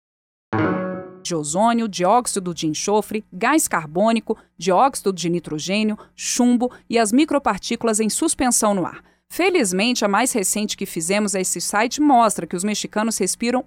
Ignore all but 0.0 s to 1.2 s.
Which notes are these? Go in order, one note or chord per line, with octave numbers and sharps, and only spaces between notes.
A2
D#3
F#3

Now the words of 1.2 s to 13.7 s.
de ozônio, dióxido de enxofre, gás carbônico, dióxido de nitrogênio, chumbo e as micropartículas em suspensão no ar. Felizmente, a mais recente que fizemos a esse site mostra que os mexicanos respiram